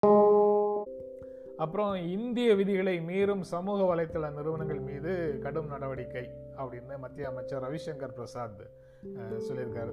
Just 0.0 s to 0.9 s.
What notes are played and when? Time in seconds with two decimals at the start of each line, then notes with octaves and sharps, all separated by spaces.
0.03 G#3